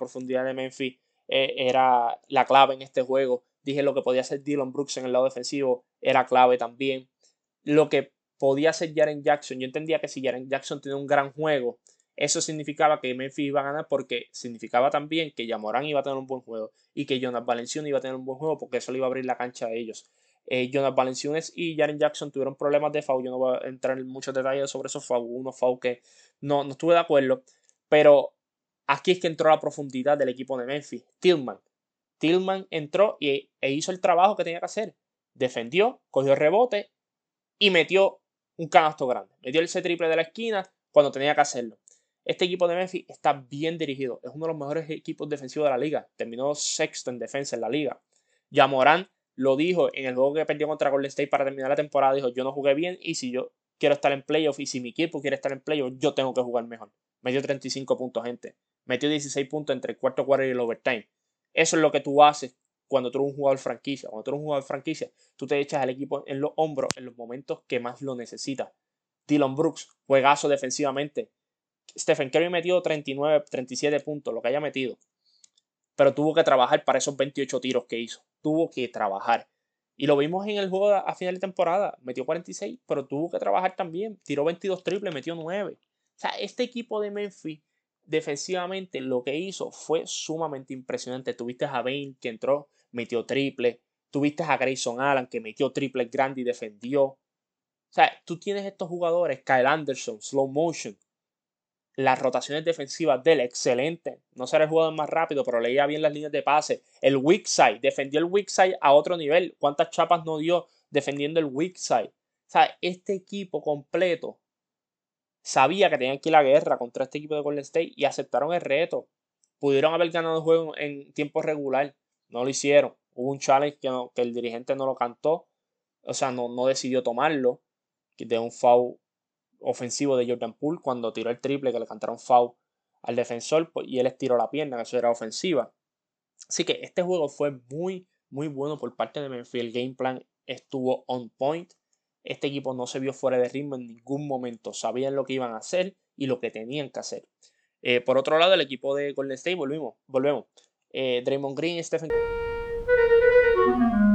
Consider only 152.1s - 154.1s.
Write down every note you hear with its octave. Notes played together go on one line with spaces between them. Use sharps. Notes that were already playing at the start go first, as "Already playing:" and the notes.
Already playing: A#4
B4
A#4
A#4
B4
B4
A#4
F#4
B3
A#3
G#3